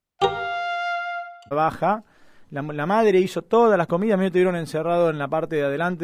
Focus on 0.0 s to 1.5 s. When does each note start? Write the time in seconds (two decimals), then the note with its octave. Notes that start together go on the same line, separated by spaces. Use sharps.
0.22 G4 A#4 F5